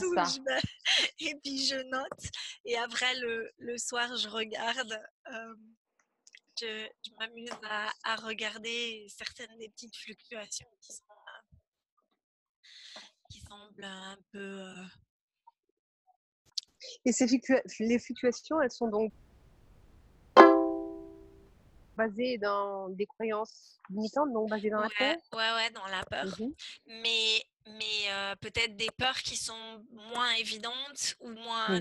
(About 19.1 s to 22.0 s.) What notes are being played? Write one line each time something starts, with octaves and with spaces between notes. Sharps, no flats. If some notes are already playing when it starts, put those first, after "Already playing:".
E4 G4 C5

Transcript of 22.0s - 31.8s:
basées dans des croyances limitantes, donc basées dans la peur? Ouais, ouais, dans la peur. Mmh mais mais euh, peut-être des peurs qui sont moins évidentes ou moins,